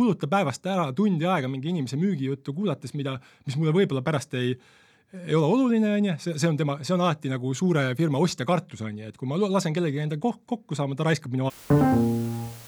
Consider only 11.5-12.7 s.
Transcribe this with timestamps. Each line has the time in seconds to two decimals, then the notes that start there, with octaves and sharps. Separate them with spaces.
11.70 D3
11.81 C4
11.92 A#2